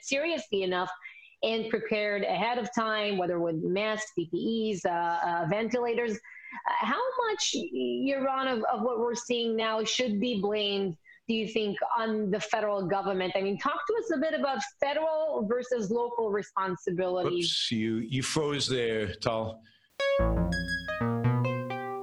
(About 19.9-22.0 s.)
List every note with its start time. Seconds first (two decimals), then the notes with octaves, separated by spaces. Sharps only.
20.00 C#5
20.19 A1
20.37 F2
20.52 G#6
20.68 G#6
20.88 D#5
21.01 A#2
21.24 B2
21.45 C5
21.70 G4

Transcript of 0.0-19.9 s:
seriously enough and prepared ahead of time, whether with masks, PPEs, uh, uh, ventilators. Uh, how much, Yaron, of, of what we're seeing now should be blamed, do you think, on the federal government? I mean, talk to us a bit about federal versus local responsibilities. Oops, you, you froze there, Tal.